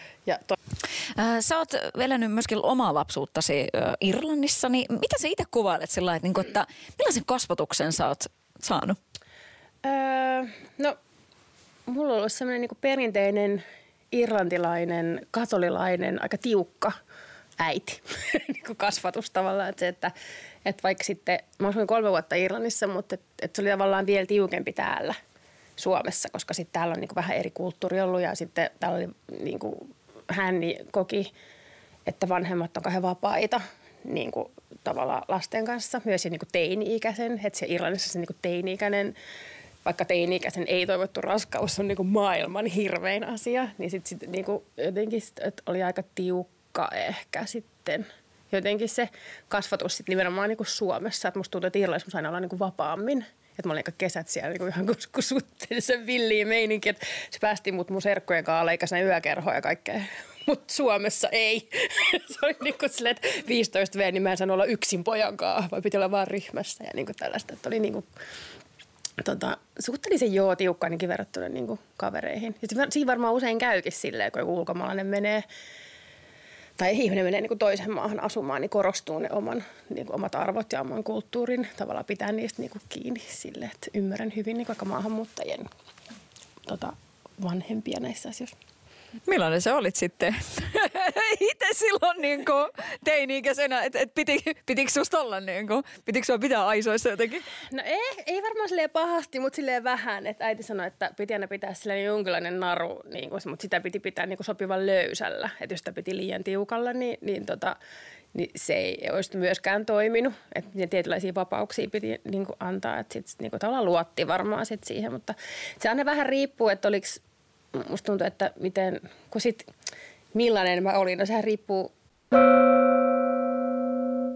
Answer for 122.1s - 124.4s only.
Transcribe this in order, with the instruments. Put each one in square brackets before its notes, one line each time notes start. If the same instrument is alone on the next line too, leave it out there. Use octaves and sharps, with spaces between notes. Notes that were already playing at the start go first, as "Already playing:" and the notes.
[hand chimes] B3 C5 C#5 F5 E6 D7